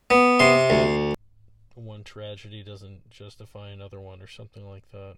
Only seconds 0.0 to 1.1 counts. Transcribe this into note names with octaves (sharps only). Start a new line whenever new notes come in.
B3
C3 C6
D2